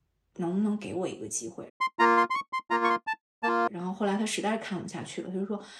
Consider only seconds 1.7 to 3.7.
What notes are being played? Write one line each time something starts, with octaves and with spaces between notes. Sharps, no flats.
C6
A#3 F4 A#5
C6
C6
C#6
C6
A#3 F4 A#5
C#6
C6
A5
A#3 F4 A5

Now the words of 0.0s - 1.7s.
能不能给我一个机会？